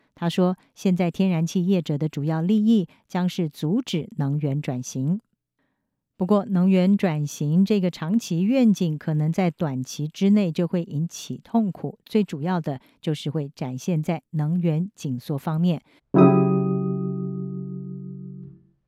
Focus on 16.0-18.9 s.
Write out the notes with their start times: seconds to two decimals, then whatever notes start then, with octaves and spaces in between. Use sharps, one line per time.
16.14 C#3 F#3 E4 G4 D#6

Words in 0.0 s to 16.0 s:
他说，现在天然气业者的主要利益将是阻止能源转型。不过，能源转型这个长期愿景，可能在短期之内就会引起痛苦。最主要的就是会展现在能源紧缩方面，